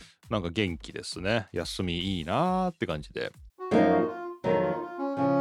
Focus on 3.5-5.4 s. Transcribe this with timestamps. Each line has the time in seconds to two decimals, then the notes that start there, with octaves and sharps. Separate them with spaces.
3.59 F#4
3.71 F#2 F3 A#3 D#4 F4
3.90 F#4
4.07 F4
4.44 F2 D#3 F#3 B3 D#4
4.62 F4
4.71 D#4
4.81 F4
4.98 C#4
5.17 C#3 F3 C#4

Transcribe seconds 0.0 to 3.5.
なんか元気ですね。休みいいなって感じで。